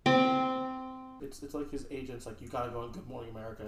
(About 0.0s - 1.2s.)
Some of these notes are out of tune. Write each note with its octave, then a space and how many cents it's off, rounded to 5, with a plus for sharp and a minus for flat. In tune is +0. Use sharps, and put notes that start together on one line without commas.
C4 -10 D6 +15